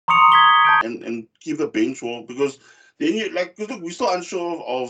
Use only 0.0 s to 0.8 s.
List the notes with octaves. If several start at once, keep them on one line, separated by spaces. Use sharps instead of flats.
A#5 C6 C#6 D#6 C#7 F7
G#6 B6 G7
A5 G6 D7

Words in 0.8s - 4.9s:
and, and keep the bench warm because then you like look, we're still unsure of,